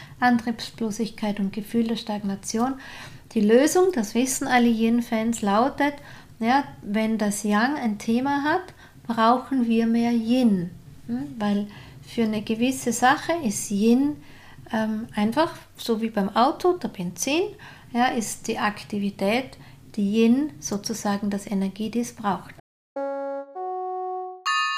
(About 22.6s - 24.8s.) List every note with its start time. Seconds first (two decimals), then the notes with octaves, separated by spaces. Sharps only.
22.96 C#4
23.56 F#4
24.46 C#6 D#6 A6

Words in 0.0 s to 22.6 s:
Antriebslosigkeit und Gefühl der Stagnation. Die Lösung, das wissen alle Yin-Fans, lautet, ja, wenn das Yang ein Thema hat, brauchen wir mehr Yin, hm, weil für eine gewisse Sache ist Yin ähm, einfach, so wie beim Auto, der Benzin, ja, ist die Aktivität die Yin sozusagen das Energie, die es braucht.